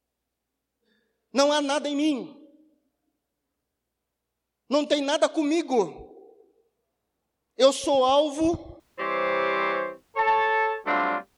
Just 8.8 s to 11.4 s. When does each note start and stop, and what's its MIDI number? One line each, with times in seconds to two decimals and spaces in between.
8.99 9.93 52
8.99 9.93 55
8.99 9.93 60
8.99 9.93 67
8.99 9.93 72
8.99 9.93 73
10.16 10.77 69
10.16 10.77 73
10.16 10.77 81
10.86 11.16 54
10.86 11.16 55
10.86 11.16 57
10.86 11.16 60
10.86 11.16 62
10.86 11.16 65